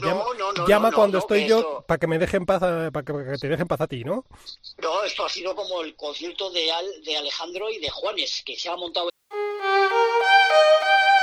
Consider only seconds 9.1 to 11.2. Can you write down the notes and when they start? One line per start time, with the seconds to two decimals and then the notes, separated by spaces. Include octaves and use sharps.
9.32 G#4
9.62 G4
9.93 A#4
10.23 G5
10.53 D#5
10.84 G5